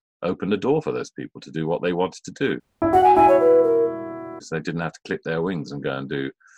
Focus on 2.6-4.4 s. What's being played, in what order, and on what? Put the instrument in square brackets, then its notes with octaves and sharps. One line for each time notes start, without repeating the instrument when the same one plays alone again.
[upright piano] E4
[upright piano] F#4 [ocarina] F#5
[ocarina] G#5
[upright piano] E4 [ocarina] G#5
[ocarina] C#5
B4
A#4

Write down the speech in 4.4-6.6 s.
So they didn't have to clip their wings and go and do